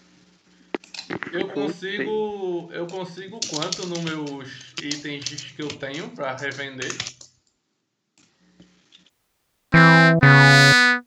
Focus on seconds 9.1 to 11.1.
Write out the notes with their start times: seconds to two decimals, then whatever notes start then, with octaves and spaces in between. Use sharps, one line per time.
9.74 E3 C4
10.23 C#3 B3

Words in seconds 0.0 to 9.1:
Eu consigo. Eu consigo quanto nos meus itens que eu tenho pra revender?